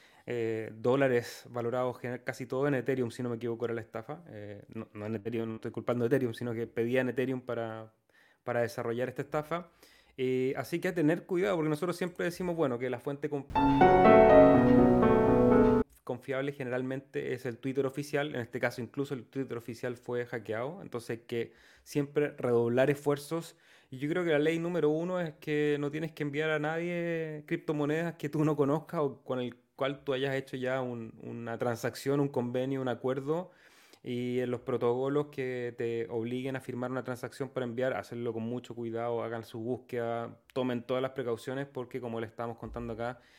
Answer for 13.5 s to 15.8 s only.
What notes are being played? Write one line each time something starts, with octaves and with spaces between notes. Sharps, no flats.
C#3 A5
F#3 F#5
A3 E5
C#3 D#5
B2
F#3
A3
B2
G#3 A4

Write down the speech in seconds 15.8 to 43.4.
confiable generalmente es el Twitter oficial, en este caso incluso el Twitter oficial fue hackeado, entonces que siempre redoblar esfuerzos. Y yo creo que la ley número uno es que no tienes que enviar a nadie criptomonedas que tú no conozcas o con el cual tú hayas hecho ya una transacción, un convenio, un acuerdo y en los protocolos que te obliguen a firmar una transacción para enviar, hacerlo con mucho cuidado, hagan su búsqueda, tomen todas las precauciones porque como le estamos contando acá,